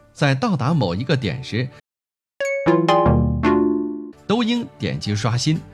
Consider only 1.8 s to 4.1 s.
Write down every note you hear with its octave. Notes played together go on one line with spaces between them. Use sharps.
C#5 C#7
E3 F#3 E4 F4
F4 G#4 D5 G5 G#5 C6
D#2 B2 D#3 G3 A#3
A3 D4 F4 F#4